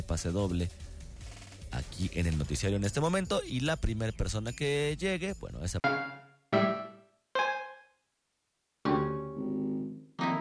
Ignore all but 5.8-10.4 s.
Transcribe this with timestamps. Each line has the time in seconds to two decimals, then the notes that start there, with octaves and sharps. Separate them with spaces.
5.84 C#3 F5
6.52 A2 G3 E5
7.35 C5 G#5
8.85 D2 C#3 C#4 D4 G4
9.35 G#1
10.19 F2 D#3 A#3 D#4 E4